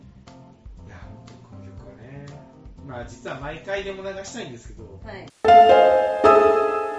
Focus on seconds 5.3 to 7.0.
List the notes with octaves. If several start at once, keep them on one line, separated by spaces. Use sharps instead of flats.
A4 F5
C5 D#5 G#5
G#4 A4 E5 G#5 D#6 E6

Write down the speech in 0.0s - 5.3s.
いや本当にこの曲はねまあ実は毎回でも流したいんですけど、はい。